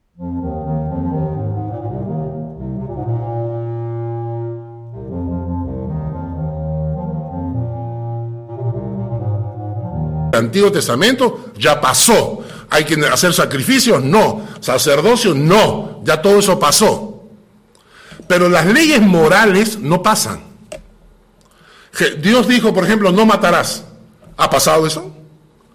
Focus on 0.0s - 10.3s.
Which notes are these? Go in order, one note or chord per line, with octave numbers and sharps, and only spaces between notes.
F2 F3
D#2 D#3
D#2 D#3
F2 F3
F3
D#2 D#3
G#2
G#2
A#2
A#2
C2 C3
D#2 D#3
C2 C3
C3
A#2
G#2
A#2
C2 C3
F2 F3
F2 F3
F2 F3
C2 C3
D#2 D#3
F2 F3
D#2 D#3
F3
D#2 D#3
F2 F3
A#2
A#2
C3
A#2
C2 C3
A#2
A#2
G#2
A#2
G#2
A#2
F3
D#2 D#3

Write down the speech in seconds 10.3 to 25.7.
Antiguo Testamento, ya pasó. ¿Hay que hacer sacrificios? No. ¿Sacerdocio? No. Ya todo eso pasó. Pero las leyes morales no pasan. Dios dijo, por ejemplo, no matarás. ¿Ha pasado eso?